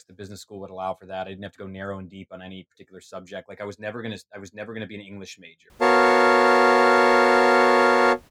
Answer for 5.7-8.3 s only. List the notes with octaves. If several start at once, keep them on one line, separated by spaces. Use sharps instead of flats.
B3 F#4 A#4 C#5 F5 A5